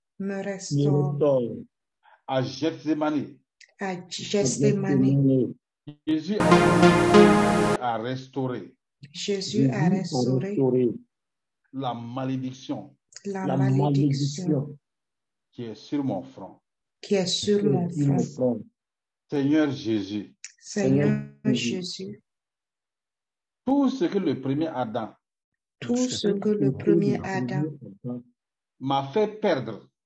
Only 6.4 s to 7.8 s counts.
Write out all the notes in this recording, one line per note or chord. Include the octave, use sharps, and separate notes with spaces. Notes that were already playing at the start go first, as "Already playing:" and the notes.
Already playing: A#2 D#3 F3 G#3 D#4
F3 F4
F3 F4
G#3 G#4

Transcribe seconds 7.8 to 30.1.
a restauré. Jésus a restauré. La malédiction. La, malédiction. Qui est sur mon front. Qui est sur mon front. Seigneur Jésus. Seigneur Jésus. Tout ce que le premier Adam. Tout ce que le premier Adam. M'a fait perdre.